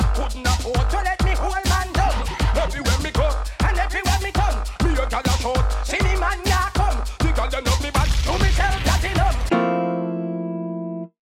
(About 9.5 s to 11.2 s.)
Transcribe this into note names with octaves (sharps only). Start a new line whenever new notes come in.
F3 A3 A#3 C4 E4 F4